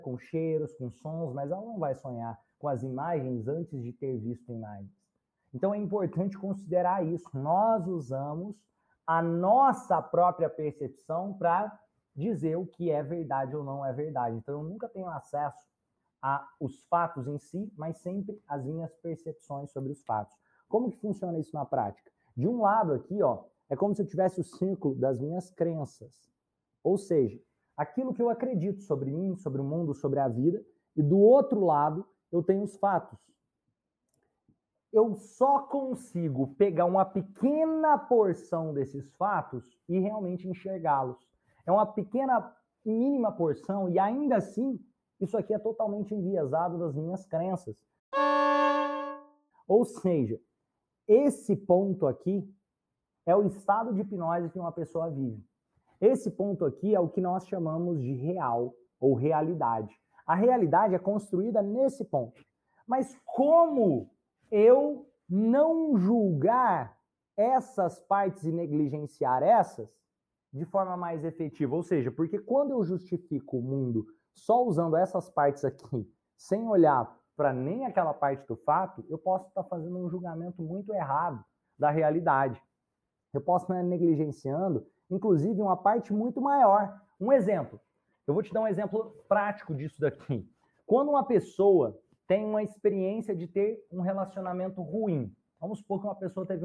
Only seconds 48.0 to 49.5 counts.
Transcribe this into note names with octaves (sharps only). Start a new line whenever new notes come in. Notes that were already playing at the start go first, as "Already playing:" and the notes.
D4 C#5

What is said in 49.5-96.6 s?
Ou seja, esse ponto aqui é o estado de hipnose que uma pessoa vive. Esse ponto aqui é o que nós chamamos de real ou realidade. A realidade é construída nesse ponto. Mas como eu não julgar essas partes e negligenciar essas de forma mais efetiva? Ou seja, porque quando eu justifico o mundo só usando essas partes aqui, sem olhar para nem aquela parte do fato, eu posso estar fazendo um julgamento muito errado da realidade. Eu posso estar negligenciando, inclusive, uma parte muito maior. Um exemplo. Eu vou te dar um exemplo prático disso daqui. Quando uma pessoa tem uma experiência de ter um relacionamento ruim, vamos supor que uma pessoa teve